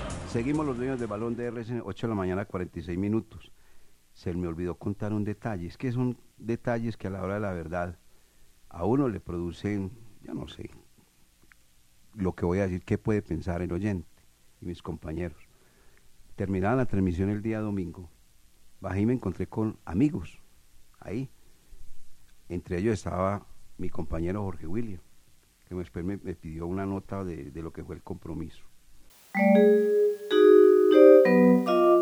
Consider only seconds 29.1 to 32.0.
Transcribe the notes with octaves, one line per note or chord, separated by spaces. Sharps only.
G3 A3 D5
G#4
D#4 F#4 G#4
D#4 G4 C5 D5
F#3 B3 B4
F4 D#5 F5 D6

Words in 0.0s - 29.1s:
seguimos los dueños del balón de RCN, 8 de la mañana, 46 minutos. Se me olvidó contar un detalle, es que son detalles que a la hora de la verdad a uno le producen, ya no sé, lo que voy a decir, qué puede pensar el oyente y mis compañeros. Terminada la transmisión el día domingo, bajé y me encontré con amigos ahí. Entre ellos estaba mi compañero Jorge William, que me, me pidió una nota de, de lo que fue el compromiso.